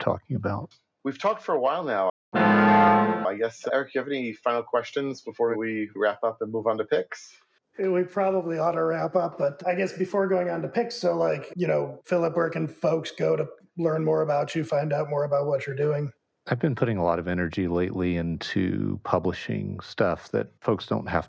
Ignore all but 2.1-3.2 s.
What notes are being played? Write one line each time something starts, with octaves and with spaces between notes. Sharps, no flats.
A2 D#3 F3 G#3 A3 B3